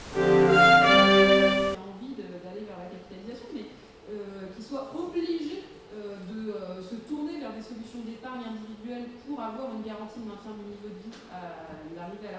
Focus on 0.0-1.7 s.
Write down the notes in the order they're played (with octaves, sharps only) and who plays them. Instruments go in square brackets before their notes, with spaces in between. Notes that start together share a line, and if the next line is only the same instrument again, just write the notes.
[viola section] D3 F3 C4 G4
F5
G3 C4 D5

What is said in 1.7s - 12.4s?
a envie d'aller vers la capitalisation, mais euh, qui soit obligé euh, de euh, se tourner vers des solutions d'épargne individuelle pour avoir une garantie de maintien du niveau de vie à l'arrivée à